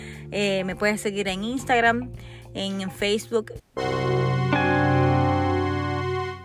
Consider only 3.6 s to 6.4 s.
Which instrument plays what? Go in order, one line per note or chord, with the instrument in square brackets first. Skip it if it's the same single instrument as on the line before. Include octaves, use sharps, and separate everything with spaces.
[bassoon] C2 [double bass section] F#2 C3 [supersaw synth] F#4 C6
[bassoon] C4 [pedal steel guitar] D4 G#5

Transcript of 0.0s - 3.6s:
eh, me puedes seguir en Instagram en Facebook.